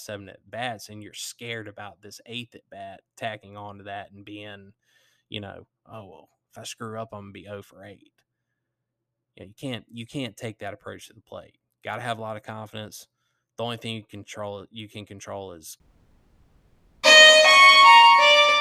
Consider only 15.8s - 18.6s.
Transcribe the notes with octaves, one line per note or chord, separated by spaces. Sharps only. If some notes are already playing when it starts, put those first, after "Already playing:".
D#5
C#6
A#5
D5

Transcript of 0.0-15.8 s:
seven at bats and you're scared about this eighth at bat tacking onto that and being, you know, oh well, if I screw up, I'm gonna be 0 for 8. Yeah, you can't you can't take that approach to the plate. Got to have a lot of confidence the only thing you control you can control is